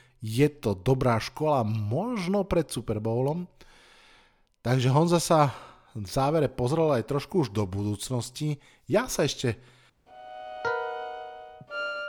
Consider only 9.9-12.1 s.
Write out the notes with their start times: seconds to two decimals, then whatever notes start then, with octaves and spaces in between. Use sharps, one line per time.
10.13 D#5 F#5
10.65 A#4 B4
11.69 D5 F6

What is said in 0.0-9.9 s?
je to dobrá škola, možno pred Super Bowlom. Takže Honza sa v závere pozrel aj trošku už do budúcnosti. Ja sa ešte